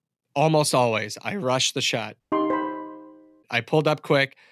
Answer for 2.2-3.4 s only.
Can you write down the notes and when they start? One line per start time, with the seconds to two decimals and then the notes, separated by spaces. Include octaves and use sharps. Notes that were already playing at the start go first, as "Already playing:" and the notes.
2.32 D#4 G4 C6
2.50 C5 B5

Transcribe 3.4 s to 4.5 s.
I pulled up quick.